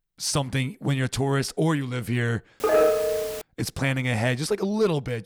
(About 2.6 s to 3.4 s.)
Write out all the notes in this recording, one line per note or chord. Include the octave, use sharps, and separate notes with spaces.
A4
D#5
A#4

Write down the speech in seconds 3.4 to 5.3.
It's planning ahead, just like a little bit.